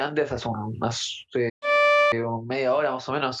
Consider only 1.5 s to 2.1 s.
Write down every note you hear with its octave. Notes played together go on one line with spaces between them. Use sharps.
D5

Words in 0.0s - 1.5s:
antes, hace, un- hace